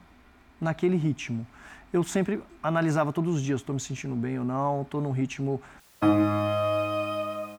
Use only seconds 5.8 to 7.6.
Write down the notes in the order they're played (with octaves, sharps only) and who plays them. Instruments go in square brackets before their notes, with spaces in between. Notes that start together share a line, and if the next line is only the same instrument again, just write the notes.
[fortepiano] G#2 [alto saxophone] D#5